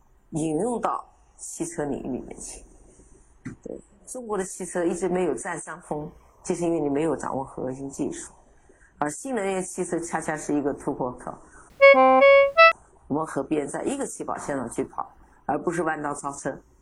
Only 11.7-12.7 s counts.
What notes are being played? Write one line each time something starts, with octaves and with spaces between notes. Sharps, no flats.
C#5
C4
C#5
E5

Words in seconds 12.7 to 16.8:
我们和别人在一个起跑线上去跑，而不是弯道超车。